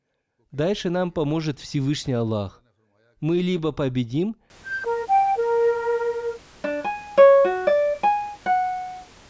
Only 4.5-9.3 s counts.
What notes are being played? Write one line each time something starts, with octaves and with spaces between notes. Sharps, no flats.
G6
A#4
G5
A#4
D4
G#5
C#5
F#4
D5
G#5
F#5